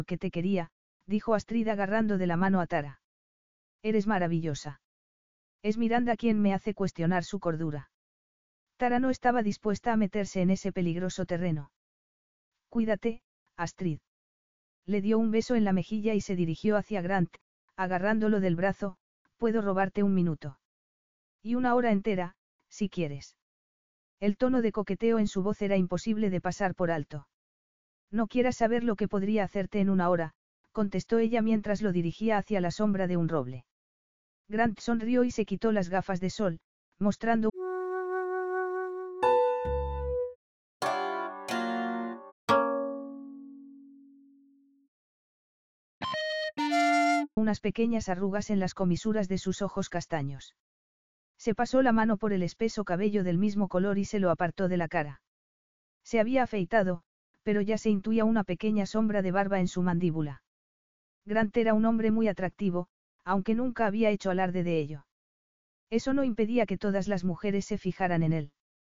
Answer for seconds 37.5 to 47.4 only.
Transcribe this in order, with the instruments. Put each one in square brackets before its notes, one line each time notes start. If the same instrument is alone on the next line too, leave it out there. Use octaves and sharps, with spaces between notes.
[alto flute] F#4
[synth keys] B4 [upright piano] A5
[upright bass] C#2
[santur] G3 D4 C#5 [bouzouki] E4 F4 [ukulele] G4 F#5
[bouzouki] F#3 F4 [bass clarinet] A#3
[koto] A#3 C#4
[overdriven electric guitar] C#2 C6
D#5
[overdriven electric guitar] D4 [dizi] A#5
[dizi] F5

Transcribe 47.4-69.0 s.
unas pequeñas arrugas en las comisuras de sus ojos castaños. Se pasó la mano por el espeso cabello del mismo color y se lo apartó de la cara. Se había afeitado, pero ya se intuía una pequeña sombra de barba en su mandíbula. Grant era un hombre muy atractivo, aunque nunca había hecho alarde de ello. Eso no impedía que todas las mujeres se fijaran en él.